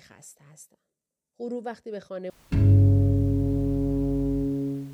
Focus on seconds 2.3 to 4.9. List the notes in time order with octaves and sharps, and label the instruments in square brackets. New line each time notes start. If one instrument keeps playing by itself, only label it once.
[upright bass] G1 E4 [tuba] C#3